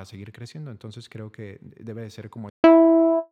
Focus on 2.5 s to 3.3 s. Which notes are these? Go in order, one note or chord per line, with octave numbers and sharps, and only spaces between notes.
E4